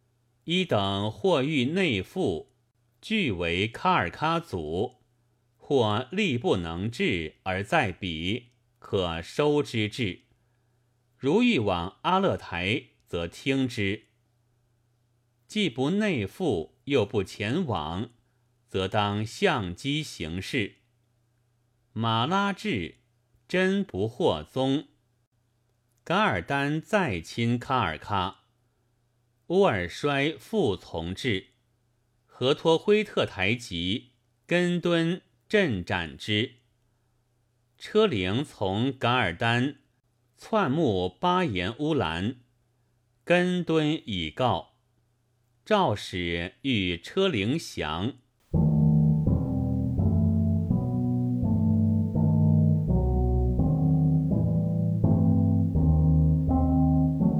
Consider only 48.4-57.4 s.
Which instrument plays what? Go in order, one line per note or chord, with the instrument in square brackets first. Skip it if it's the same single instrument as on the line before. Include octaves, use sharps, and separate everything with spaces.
[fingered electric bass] E2 D#3 F#3 A3
E2 B2 G3 C4
F#2 E3 A3
B2 F#3 B3
G2 E3 A3
G2 D#3 A3
C2 B2 F#3
E2 D#3 F#3 C4
A2 E3 G3
G2 E3 A3 C4
D#2 D#3 A3
C4
D#2 D#3 A3 C4
D#3 F#3 A3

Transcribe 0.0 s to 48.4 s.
一等或欲内附，俱为喀尔喀祖。”或力不能至而在彼，可收之至。如欲往阿勒台，则听之；既不内附，又不前往，则当相机行事。马拉至，真不获宗。噶尔丹再亲喀尔喀，乌尔衰复从至，何托辉特台吉根敦。镇斩之。车陵从噶尔丹窜木巴颜乌兰，根敦已告，赵使欲车陵降，